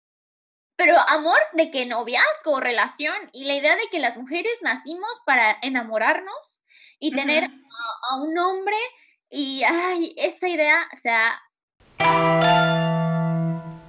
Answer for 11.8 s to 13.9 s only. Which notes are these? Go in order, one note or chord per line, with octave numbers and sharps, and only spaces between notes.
E3 G4 E5 B5
F5 A5